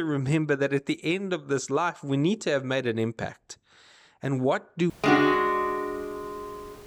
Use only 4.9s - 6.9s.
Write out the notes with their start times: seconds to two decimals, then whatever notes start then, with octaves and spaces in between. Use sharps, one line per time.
5.04 G#3 D4 F#4